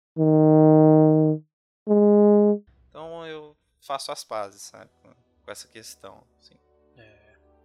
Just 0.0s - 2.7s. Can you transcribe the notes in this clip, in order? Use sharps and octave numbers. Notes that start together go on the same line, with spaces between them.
D#3
G#3